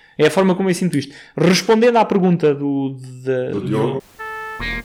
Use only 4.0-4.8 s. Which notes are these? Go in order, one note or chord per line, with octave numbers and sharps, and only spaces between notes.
A4
E1 A#2 A#3